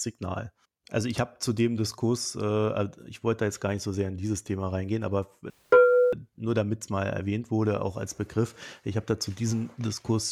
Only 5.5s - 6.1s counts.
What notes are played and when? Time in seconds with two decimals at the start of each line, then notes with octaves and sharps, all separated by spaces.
5.72 B4